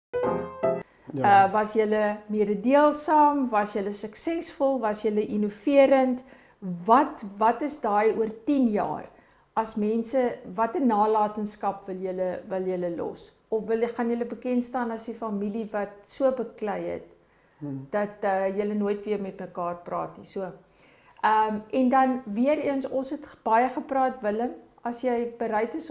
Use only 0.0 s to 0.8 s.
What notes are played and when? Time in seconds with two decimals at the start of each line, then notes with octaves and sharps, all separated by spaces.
0.13 B4
0.23 E2 C3 F3 G#3 C5
0.63 C3 F3 G#3 E5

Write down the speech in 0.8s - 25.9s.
Ja. Uh was julle mededeelsaam? Was julle suksesvol? Was julle innoverend? Wat wat is daai oor 10 jaar? As mense watter nalatenskap wil julle wil julle los? Of wil gaan julle bekend staan as die familie wat so beklei het Hmm. dat uh julle nooit weer met mekaar praat nie. So. Ehm um, en dan weer eens ons het baie gepraat Willem, as jy bereid is